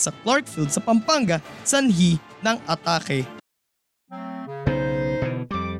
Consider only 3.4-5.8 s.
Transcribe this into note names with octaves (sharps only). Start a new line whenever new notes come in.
F#3 A3 C4
C#3
B1 C#3 B3 D#4 C5
B2 D3 E3
F2 G3 D6